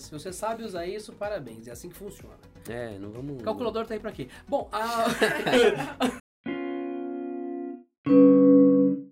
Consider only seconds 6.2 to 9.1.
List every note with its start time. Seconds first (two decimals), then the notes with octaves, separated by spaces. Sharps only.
6.46 B3 C#4 F4
8.06 D3 G3 C#4 B4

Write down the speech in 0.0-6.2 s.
Se você sabe usar isso, parabéns. É assim que funciona. É, não vamos... O calculador tá aí pra quê? Bom, a...